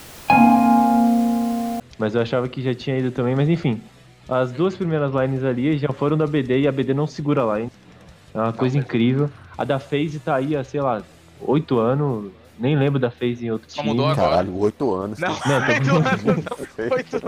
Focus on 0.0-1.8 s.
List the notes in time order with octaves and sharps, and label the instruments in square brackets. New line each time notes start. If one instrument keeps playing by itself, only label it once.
[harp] A#3 C4 [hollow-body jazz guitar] G#5